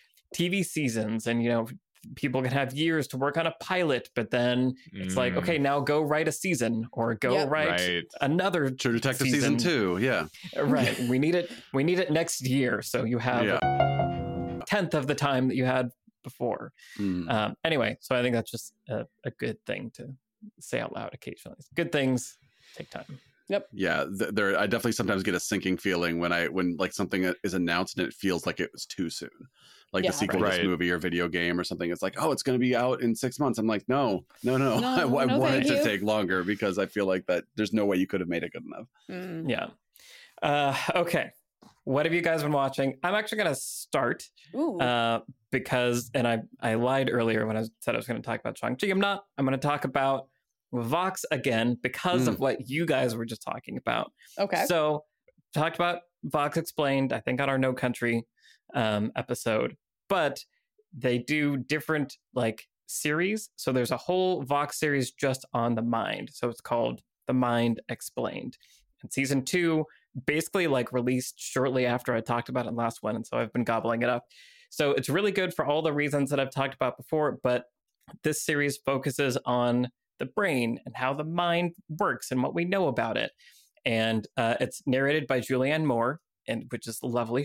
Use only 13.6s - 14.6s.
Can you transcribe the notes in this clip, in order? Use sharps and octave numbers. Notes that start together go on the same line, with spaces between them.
C#2 F#5
C#3 F5
F2 F5
G1
F2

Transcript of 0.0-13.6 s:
TV seasons and, you know, people can have years to work on a pilot, but then it's like, okay, mm. now go write a season or go yep. write right. another True Detective season. season. two. Yeah. Right. we need it. We need it next year. So you have yeah.